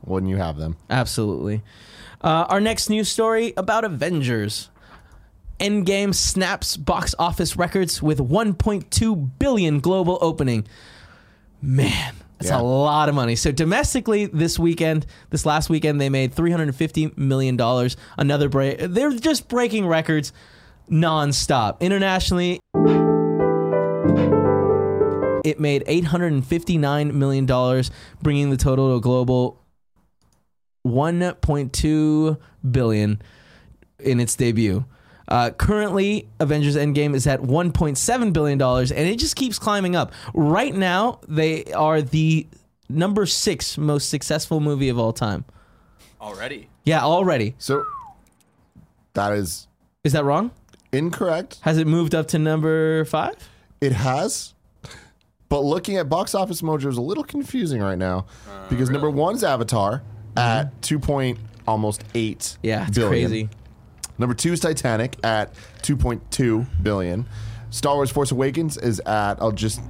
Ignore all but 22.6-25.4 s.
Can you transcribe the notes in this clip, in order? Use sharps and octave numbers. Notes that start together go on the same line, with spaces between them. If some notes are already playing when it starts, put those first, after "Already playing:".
E3 A3 D4 G4
A4
G4
A4
G4 B4
B4 D5
G2 D3 F3 A3 C5
B4
A4
G4 B4
G4
A4
A4
C5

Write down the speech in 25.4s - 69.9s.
it made 859 million dollars, bringing the total to a global 1.2 billion in its debut. Uh, currently, Avengers Endgame is at 1.7 billion dollars, and it just keeps climbing up. Right now, they are the number six most successful movie of all time. Already. Yeah, already. So that is Is that wrong? incorrect. Has it moved up to number five? It has. But looking at box office mojo is a little confusing right now uh, because number one's Avatar mm-hmm. at two point almost eight Yeah, it's billion. crazy. Number two is Titanic at 2.2 billion. Star Wars: Force Awakens is at oh, just